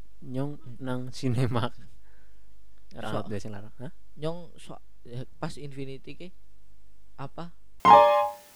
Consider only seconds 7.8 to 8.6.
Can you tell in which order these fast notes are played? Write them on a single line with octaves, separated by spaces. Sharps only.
C6 A#5 G#5 D5